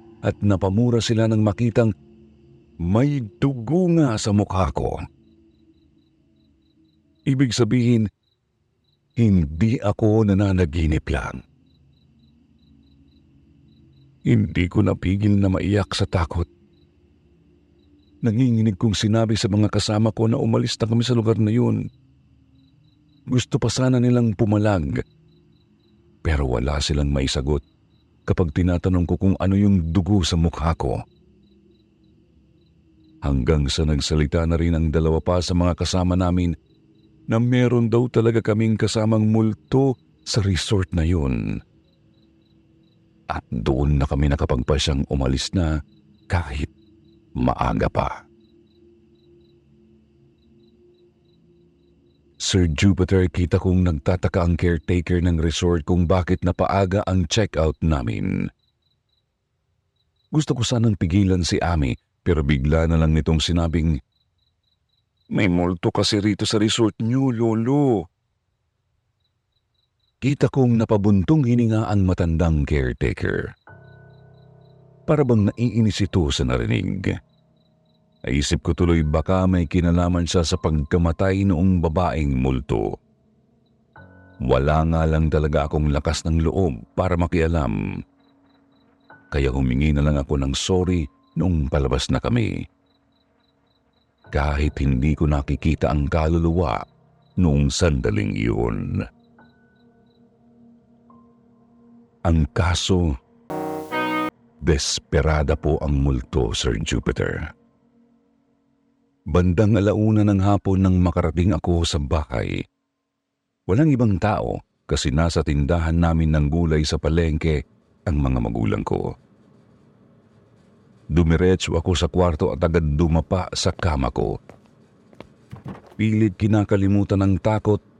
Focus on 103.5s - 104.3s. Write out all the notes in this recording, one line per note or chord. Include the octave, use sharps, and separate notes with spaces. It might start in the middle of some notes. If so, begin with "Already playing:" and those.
Already playing: F#2 D#3 F#3
B2 F#3 B3 D#4